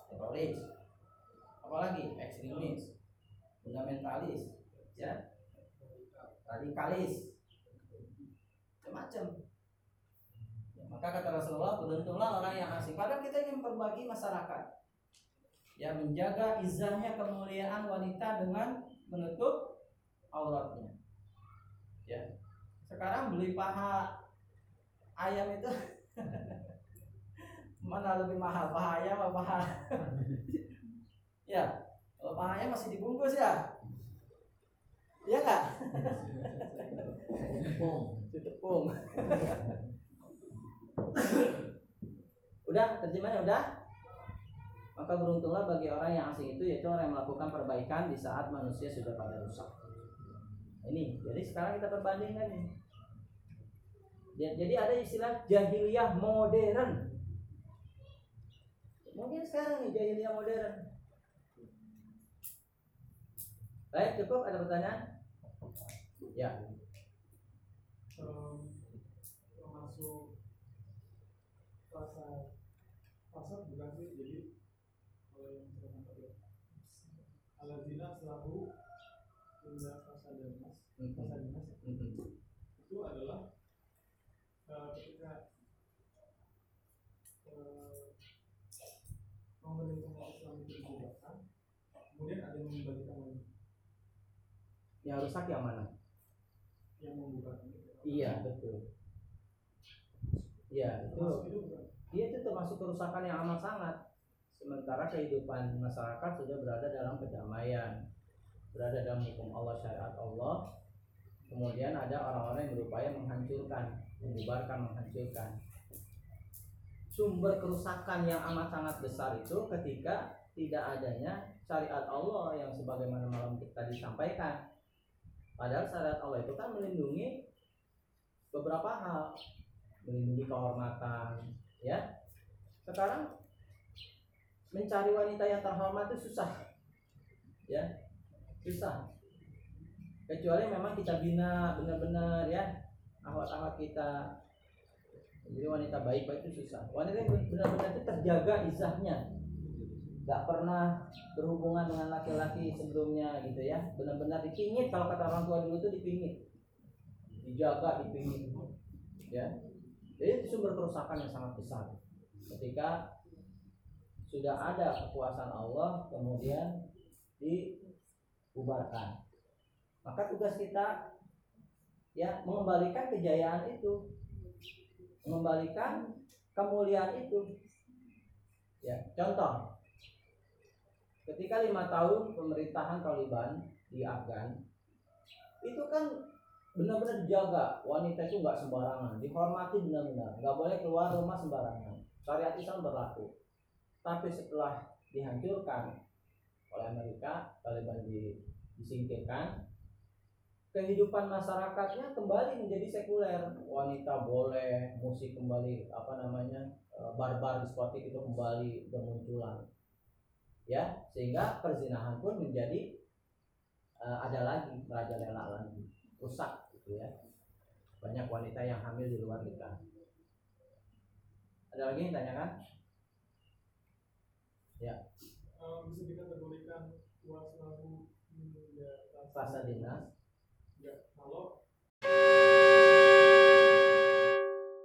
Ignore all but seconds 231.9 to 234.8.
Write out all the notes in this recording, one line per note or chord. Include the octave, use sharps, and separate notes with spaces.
G4 C#5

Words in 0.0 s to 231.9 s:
Teroris. Apalagi ekstremis, fundamentalis, ya, radikalis, macam-macam. Ya, maka kata Rasulullah, beruntunglah orang yang asing. Padahal kita ingin berbagi masyarakat. Ya, menjaga izahnya kemuliaan wanita dengan menutup auratnya. Ya. Sekarang beli paha ayam itu mana lebih mahal? Paha ayam apa paha ya kalau paha ayam masih dibungkus ya. Iya nggak? Tepung tepung udah terjemahnya udah? Maka beruntunglah bagi orang yang asing itu yaitu orang yang melakukan perbaikan di saat manusia sudah pada rusak. Ini jadi sekarang kita perbandingkan Ya, jadi ada istilah jahiliyah modern mungkin sekarang nih jahiliyah modern. Baik cukup? Ada pertanyaan? Ya. Em, termasuk pasar pasar bukan sih? Jadi kalau yang saya tangkap ya Aladina selalu pindah pasar dinas pasar dinas itu adalah eh, ketika eh, pemerintah Islam itu dibubarkan kemudian ada yang membagikan lagi yang rusak yang mana yang membubarkan iya betul iya itu itu Iya itu termasuk kerusakan yang amat sangat. Sementara kehidupan masyarakat sudah berada dalam kedamaian, berada dalam hukum Allah syariat Allah. Kemudian ada orang-orang yang berupaya menghancurkan, membubarkan, menghancurkan. Sumber kerusakan yang amat sangat besar itu ketika tidak adanya syariat Allah yang sebagaimana malam tadi disampaikan. Padahal syariat Allah itu kan melindungi beberapa hal, melindungi kehormatan, ya. Sekarang mencari wanita yang terhormat itu susah ya. Susah. Kecuali memang kita bina benar-benar ya awat-awat kita jadi wanita baik-baik itu susah. Wanita yang benar-benar itu terjaga izahnya. Nggak pernah berhubungan dengan laki-laki sebelumnya gitu ya. Benar-benar dipingit. Kalau kata orang tua dulu itu dipingit. Dijaga dipingit. Ya. Jadi itu sumber kerusakan yang sangat besar. Ketika sudah ada kekuasaan Allah kemudian dibubarkan. Maka tugas kita ya mengembalikan kejayaan itu mengembalikan kemuliaan itu. Ya contoh. Ketika lima tahun pemerintahan Taliban di Afgan itu kan benar-benar dijaga. Wanita itu nggak sembarangan. Dihormati benar-benar. Nggak boleh keluar rumah sembarangan. Syariat Islam berlaku. Tapi setelah dihancurkan oleh Amerika Taliban di- disingkirkan kehidupan masyarakatnya kembali menjadi sekuler. Wanita boleh musik kembali apa namanya eh, barbar diskotik itu kembali bermunculan. Ya sehingga perzinahan pun menjadi eh, ada lagi merajalela lagi. Rusak gitu ya. Banyak wanita yang hamil di luar nikah. Ada lagi yang tanyakan Eh, bisa dikategorikan puas lalu ya rasa dinas ya kalau